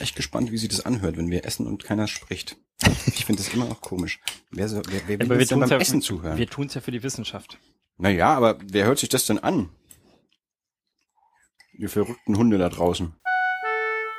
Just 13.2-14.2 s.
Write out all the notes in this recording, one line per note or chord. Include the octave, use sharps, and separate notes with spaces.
F#5
A4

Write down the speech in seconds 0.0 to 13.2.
echt gespannt, wie sich das anhört, wenn wir essen und keiner spricht. Ich finde das immer noch komisch. Wer, so, wer, wer will Aber wir beim ja, Essen zuhören? wir tun's ja für die Wissenschaft. Naja, aber wer hört sich das denn an? Ihr verrückten Hunde da draußen.